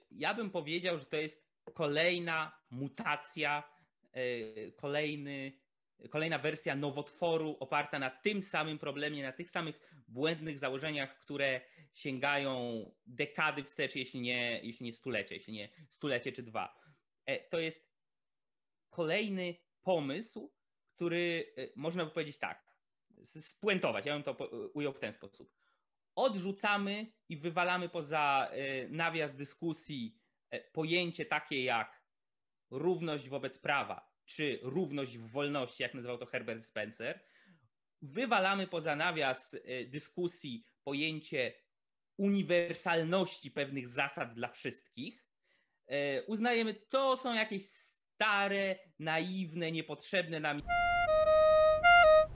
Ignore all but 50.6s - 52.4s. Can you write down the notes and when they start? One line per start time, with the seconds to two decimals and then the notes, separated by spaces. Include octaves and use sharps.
50.68 F5
51.07 D#5
51.26 D#5
51.84 F5
52.03 D#5